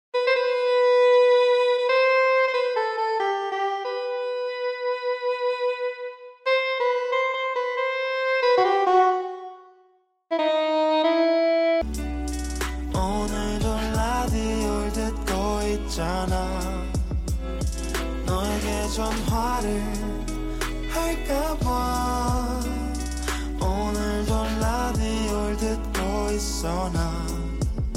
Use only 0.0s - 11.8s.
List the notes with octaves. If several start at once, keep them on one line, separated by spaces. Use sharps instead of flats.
B4
C5
B4
B4
C5
C5
B4
A4
A4
G4
G4
B4
C5
B4
C5
C5
B4
C5
B4
F#4
G4
F#4
E4
D#4
E4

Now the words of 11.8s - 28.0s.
너에 있어 나.